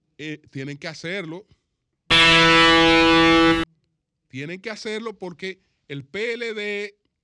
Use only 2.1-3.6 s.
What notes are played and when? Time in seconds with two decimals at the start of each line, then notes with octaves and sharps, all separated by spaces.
2.11 E3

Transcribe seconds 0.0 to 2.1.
eh, tienen que hacerlo.